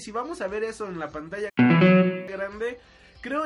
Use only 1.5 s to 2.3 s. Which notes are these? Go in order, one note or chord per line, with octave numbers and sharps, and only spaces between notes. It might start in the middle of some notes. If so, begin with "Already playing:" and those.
B2
E3
F#3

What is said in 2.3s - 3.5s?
grande, creo